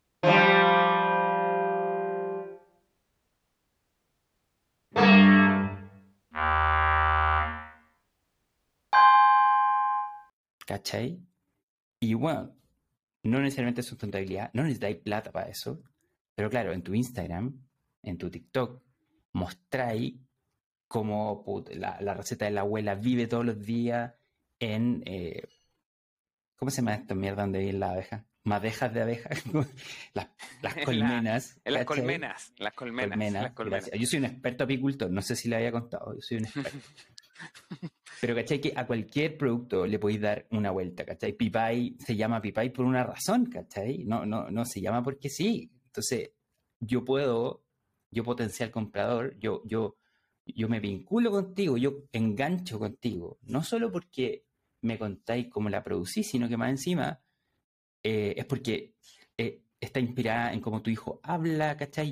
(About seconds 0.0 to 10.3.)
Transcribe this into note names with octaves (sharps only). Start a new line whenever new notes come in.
F3 G3
G2 A3 A#3
D#2
G#5 C6 G6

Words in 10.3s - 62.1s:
¿Cachai? Y bueno, no necesariamente es sustentabilidad, no necesitáis plata para eso, pero claro, en tu Instagram, en tu TikTok, mostráis cómo la, receta de la abuela vive todos los días en... Eh, ¿Cómo se llama esta mierda donde vive la abeja? Madejas de abejas, las, colmenas. En, las colmenas, las colmenas. Yo soy un experto apicultor, no sé si le había contado, yo soy un experto. Pero, ¿cachai? Que a cualquier producto le podéis dar una vuelta, ¿cachai? Pipay se llama Pipay por una razón, ¿cachai? No, no, no se llama porque sí. Entonces, yo puedo, yo potencial comprador, yo, yo, yo me vinculo contigo, yo engancho contigo, no solo porque me contáis cómo la producí, sino que más encima eh, es porque eh, está inspirada en cómo tu hijo habla, ¿cachai?